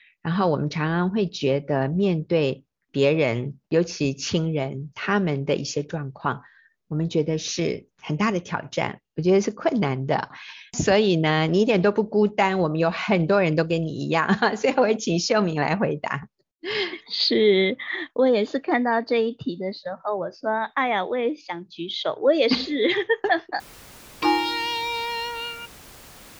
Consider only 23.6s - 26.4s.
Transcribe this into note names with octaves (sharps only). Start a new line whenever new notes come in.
D#4 F4 A#4 G#5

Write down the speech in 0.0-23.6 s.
然后我们常常会觉得面对别人，尤其亲人他们的一些状况，我们觉得是很大的挑战，我觉得是困难的。所以呢，你一点都不孤单，我们有很多人都跟你一样， 所以我会请秀敏来回答。是我也是看到这一题的时候，我说：“哎呀，我也想举手，我也是，